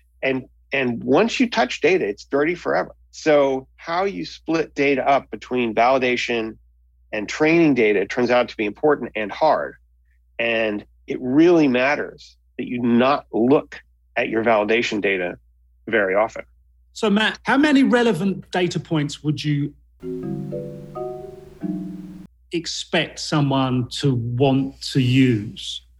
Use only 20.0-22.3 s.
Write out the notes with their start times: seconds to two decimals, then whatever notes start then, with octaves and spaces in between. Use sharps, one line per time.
20.02 E3 C4 F#4
20.23 D3 F#3 G3 E4
20.51 F4 G#4 A4 B4 D5
20.95 F4 F#4 D#5 F#5 D#6
21.22 G4
21.61 E3 F#3 G#3 D4 D#4 F4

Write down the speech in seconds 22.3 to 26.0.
expect someone to want to use